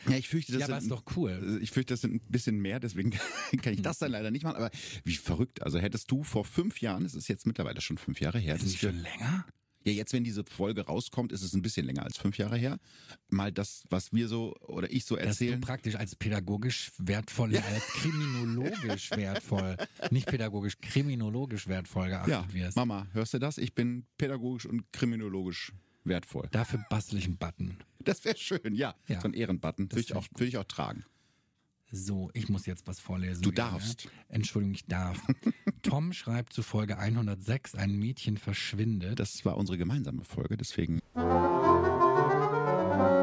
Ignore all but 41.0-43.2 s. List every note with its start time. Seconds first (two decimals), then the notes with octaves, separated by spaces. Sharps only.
41.17 F2 B3
41.29 C4
41.32 F3
41.41 C#4
41.50 C3
41.62 E4
41.65 F2 F4
41.82 C3 F#4
41.99 C3 F4
42.15 D3 F#4
42.28 G4
42.32 D3
42.40 G#4
42.49 D3 A#4
42.65 F#3 A4
42.77 E4
42.81 G2
42.90 D4
42.98 F#3 C4 C#4